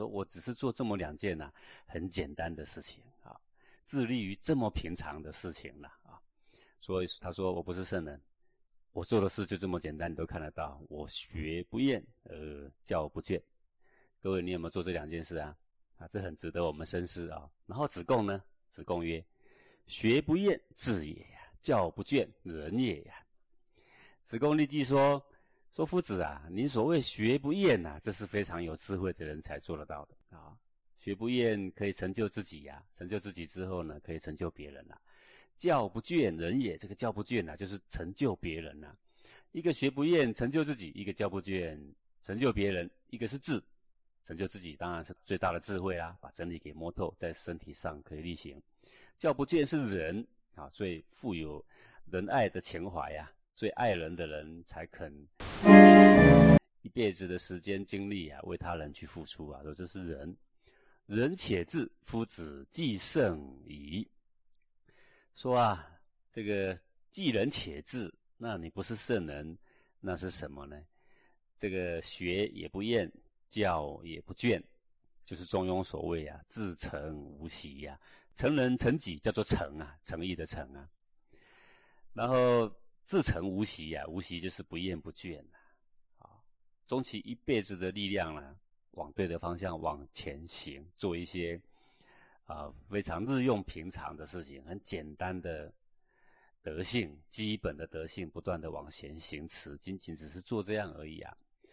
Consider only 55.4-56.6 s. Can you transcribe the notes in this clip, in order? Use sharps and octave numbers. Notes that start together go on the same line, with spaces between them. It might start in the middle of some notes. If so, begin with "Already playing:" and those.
G3 D4 F4 G#4 D#5 F5
D2 C#3 E3 D5